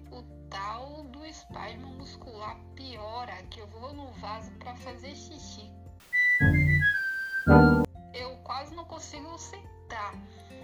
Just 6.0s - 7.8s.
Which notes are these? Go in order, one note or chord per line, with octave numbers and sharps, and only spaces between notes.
B6
G1 F2 D3 G#6
C7
B6
G#6
G6
D#2 D#3 G3 B3 D4 F6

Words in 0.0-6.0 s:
O tal do espasmo muscular piora, que eu vou no vaso para fazer xixi.